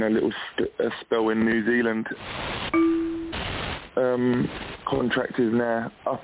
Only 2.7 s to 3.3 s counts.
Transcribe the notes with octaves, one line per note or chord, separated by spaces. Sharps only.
E4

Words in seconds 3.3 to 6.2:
Um, contract is now up